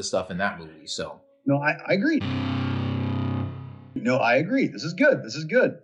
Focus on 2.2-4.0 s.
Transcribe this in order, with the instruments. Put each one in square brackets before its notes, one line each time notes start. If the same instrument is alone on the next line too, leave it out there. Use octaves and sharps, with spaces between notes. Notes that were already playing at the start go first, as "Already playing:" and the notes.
[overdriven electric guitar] G2 C3